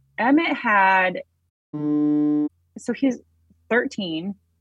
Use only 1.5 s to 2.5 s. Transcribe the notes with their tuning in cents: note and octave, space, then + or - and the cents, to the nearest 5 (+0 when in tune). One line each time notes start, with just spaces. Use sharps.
D3 +25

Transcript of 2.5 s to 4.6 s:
so he's 13